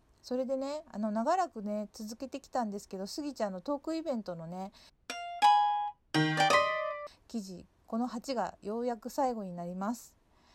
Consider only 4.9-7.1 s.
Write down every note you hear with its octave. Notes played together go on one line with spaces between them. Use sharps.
F5
G#5 B5
D#3 G5
D5 G5
D5 D#5 C6 B6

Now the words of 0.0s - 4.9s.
それでねあの長らくね続けてきたんですけどスギちゃんのトークイベントのね